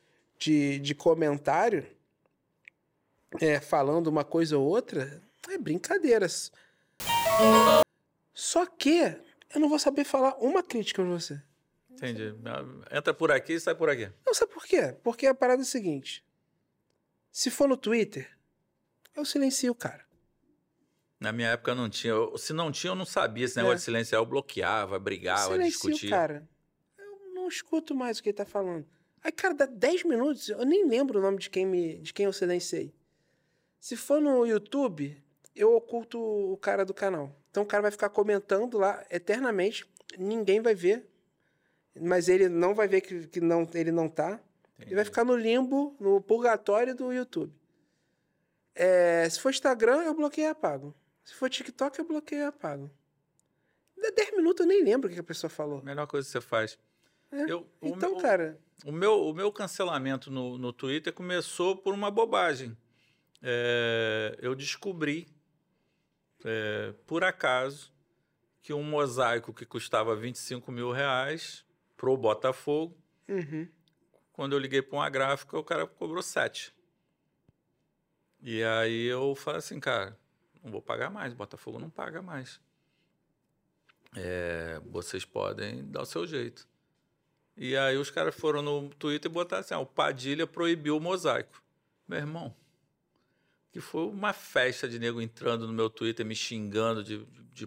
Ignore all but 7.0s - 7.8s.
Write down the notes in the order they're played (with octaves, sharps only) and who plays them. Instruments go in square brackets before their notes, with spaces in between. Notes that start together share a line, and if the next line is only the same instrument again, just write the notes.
[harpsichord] G5 A#5
E5 C#6
A3 C#5
A#4 B4 C#5 C6
A#3 D4 D#4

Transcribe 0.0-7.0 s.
de, de comentário é, falando uma coisa ou outra é brincadeiras.